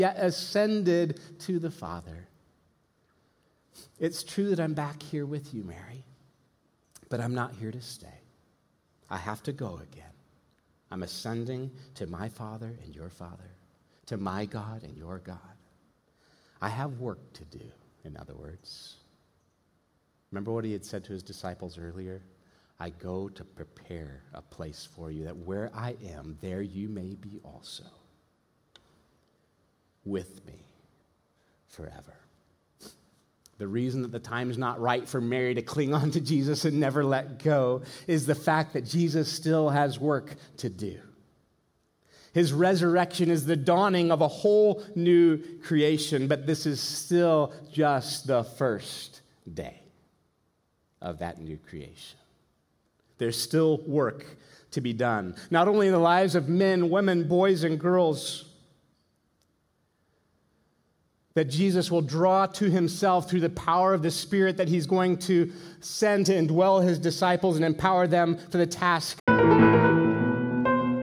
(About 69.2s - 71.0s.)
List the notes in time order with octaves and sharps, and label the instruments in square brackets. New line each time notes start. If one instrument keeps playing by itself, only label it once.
[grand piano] A2 B4
E3 A#4
A4
A2 B4
E3 A#4
B4
E3
A2
B2
B2
B2
B2 C5
B2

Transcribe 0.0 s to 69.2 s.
yet ascended to the Father. It's true that I'm back here with you, Mary, but I'm not here to stay. I have to go again. I'm ascending to my Father and your Father, to my God and your God. I have work to do, in other words. Remember what he had said to his disciples earlier? I go to prepare a place for you, that where I am, there you may be also. With me forever. The reason that the time is not right for Mary to cling on to Jesus and never let go is the fact that Jesus still has work to do. His resurrection is the dawning of a whole new creation, but this is still just the first day of that new creation. There's still work to be done, not only in the lives of men, women, boys, and girls that Jesus will draw to himself through the power of the Spirit that he's going to send to indwell his disciples and empower them for the task